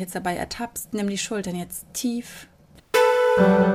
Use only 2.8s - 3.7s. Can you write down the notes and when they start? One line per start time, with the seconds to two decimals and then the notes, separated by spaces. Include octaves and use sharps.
2.94 A4 B4
3.38 F#3 G3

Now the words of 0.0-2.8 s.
jetzt dabei ertappst. Nimm die Schultern jetzt tief